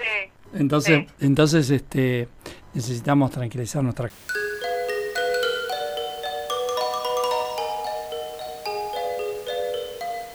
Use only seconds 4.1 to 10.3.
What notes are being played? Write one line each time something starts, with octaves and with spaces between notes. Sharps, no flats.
F#6
G#4 G#6
B4 F5
G#4 A#6
B4 F5 F#6
F#6
A#4 F6
D5 F#5
A#4
D5 F#5
B4 D6
D6
D#5 F#5 B5
D6
B4 B5
D6
B5
D#5 F#5 A#5
A#4 G#5
D#5 F#5
A#4
D#5 F#5
G#4 G#5
B4 D5 F5
G#4
B4 D5 F5
A#4
F5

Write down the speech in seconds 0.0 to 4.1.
Entonces, entonces este, necesitamos tranquilizar nuestra